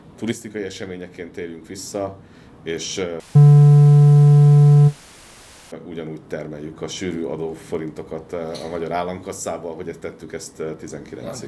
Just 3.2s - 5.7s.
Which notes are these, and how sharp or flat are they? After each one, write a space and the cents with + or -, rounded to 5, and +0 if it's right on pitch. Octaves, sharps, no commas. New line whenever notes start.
D3 -15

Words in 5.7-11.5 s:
ugyanúgy termeljük a sűrű adóforintokat a magyar államkasszába, hogy ezt tettük ezt uh, 19-ig.